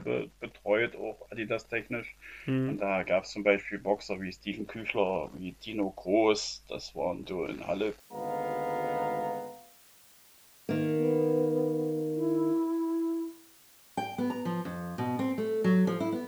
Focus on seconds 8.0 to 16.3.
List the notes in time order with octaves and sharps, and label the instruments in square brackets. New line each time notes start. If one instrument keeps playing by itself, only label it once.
[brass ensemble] G#1 D2 G#3 B3 F5 A#5
[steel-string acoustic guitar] D#3 A#3
[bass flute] B3
E4
[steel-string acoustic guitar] G5
B3
A#5
F3
F2
B2
C4
A3
F#3
F3
E4
B3